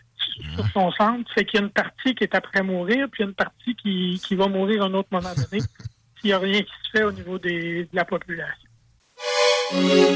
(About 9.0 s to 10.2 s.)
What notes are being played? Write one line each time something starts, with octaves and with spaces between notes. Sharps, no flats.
B4 D5 G#5 C6 C#6
F#3 C#4 G#4 C#5